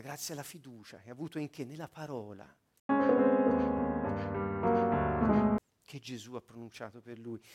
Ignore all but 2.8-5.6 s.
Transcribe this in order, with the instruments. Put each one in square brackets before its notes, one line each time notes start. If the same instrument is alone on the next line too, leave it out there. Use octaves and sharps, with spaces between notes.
[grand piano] G#3 [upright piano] C#4
[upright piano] C4
B3
[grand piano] G#3 [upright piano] C4
[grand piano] D#2 [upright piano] B3
[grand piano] D#2
G2
G3
[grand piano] F#3 [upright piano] A#3
[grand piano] D2
[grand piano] B2 [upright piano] A3
[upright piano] G#3
A3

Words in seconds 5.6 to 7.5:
che Gesù ha pronunciato per lui.